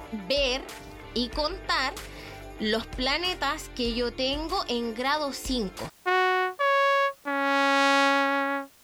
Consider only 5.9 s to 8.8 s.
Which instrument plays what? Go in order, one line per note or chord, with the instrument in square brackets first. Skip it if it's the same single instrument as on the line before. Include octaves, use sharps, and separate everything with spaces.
[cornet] F#4
C#5
C#4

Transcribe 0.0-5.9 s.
ver y contar los planetas que yo tengo en grado 5.